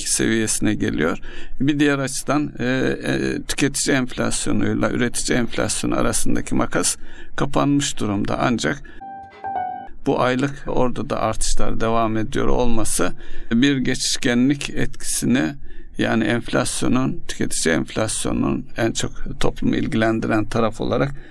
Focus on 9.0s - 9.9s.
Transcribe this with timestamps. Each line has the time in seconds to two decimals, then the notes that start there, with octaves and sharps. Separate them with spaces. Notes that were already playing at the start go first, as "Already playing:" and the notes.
Already playing: G5
9.44 G5
9.56 F#5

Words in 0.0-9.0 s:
seviyesine geliyor. Bir diğer açıdan e, e, tüketici enflasyonuyla üretici enflasyonu arasındaki makas kapanmış durumda. Ancak